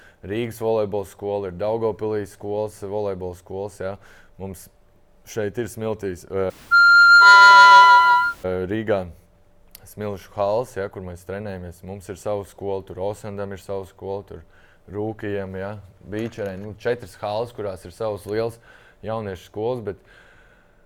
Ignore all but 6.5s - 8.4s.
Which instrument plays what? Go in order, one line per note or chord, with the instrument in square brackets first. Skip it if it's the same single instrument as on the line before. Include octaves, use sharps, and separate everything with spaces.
[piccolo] F6
[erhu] B5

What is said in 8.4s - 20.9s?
Rīgā. Smilšu hals, ja, kur mēs trenējamies. Mums ir sava skola, tur Osandam ir sava skola, tur Rūkījam, ja, Beacherē. Nu, četras halas, kurās ir savas lielas jauniešu skolas, bet